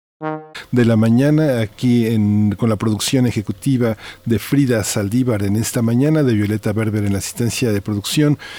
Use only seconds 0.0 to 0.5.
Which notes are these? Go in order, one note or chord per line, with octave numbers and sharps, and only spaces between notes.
D#3